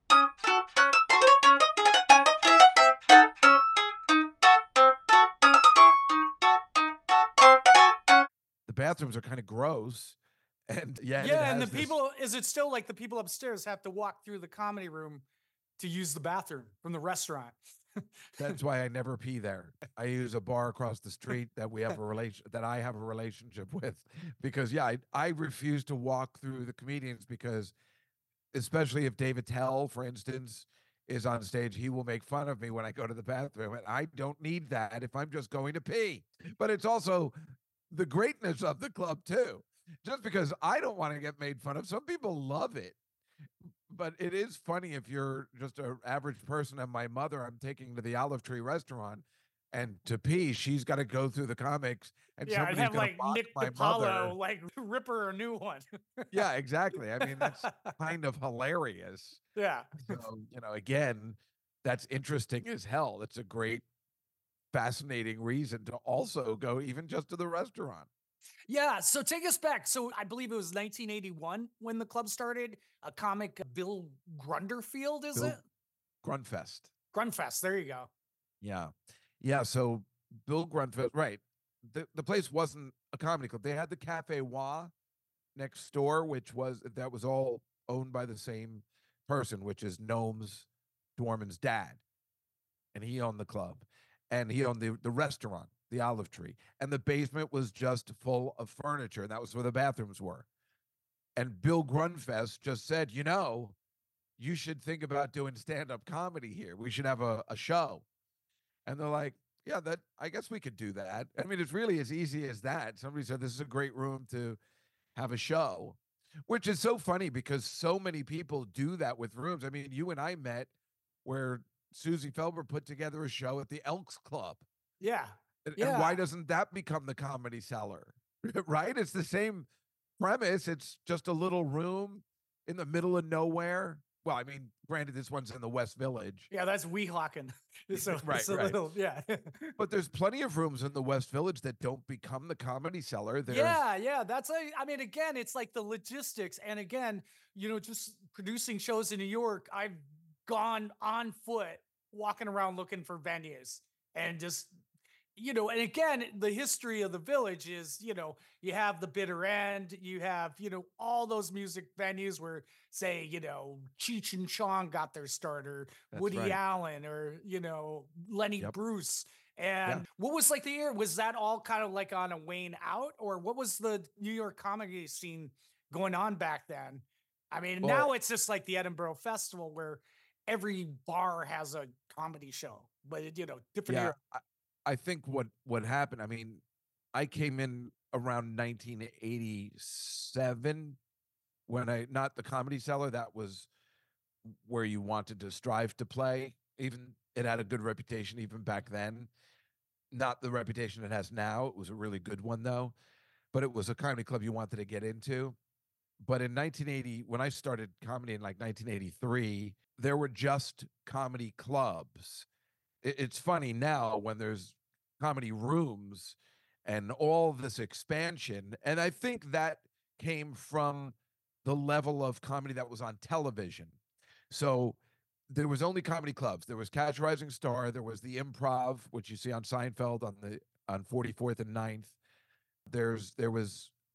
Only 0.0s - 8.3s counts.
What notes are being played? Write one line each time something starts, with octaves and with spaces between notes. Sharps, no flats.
C#4 D#6
F#4 A4
C#4 F#6
E6
F#4 A4 C6
C5
C#5
C#4 C#5
D#5
G#4
G#5
F#5
C#4 G#5
D#5
E4 G#4 E5
F#5
C4 E5
D#4 A4 F#5
C#4 E6
G#4
D#4
F#4 A4
C4
F#4 A4
C#4 D#6
E6
D#6
E4 G#4 C#6
D#4
F#4 A4
D#4
F#4 A4
C#6
C4 C6
F#5
F#4 A4 G#5
C#4 F#5